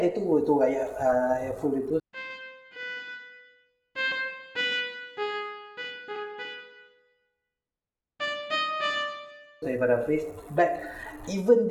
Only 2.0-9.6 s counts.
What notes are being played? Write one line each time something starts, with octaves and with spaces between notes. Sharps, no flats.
C5
B4
C5
B4
G#4
B4
G#4
B4
D5
D#5
D5